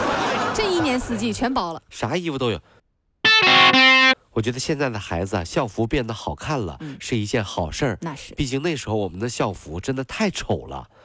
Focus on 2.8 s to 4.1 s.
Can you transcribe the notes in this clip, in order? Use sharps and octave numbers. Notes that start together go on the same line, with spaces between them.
A4
C4 F#4
C4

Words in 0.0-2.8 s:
这一年四季全包了，啥衣服都有。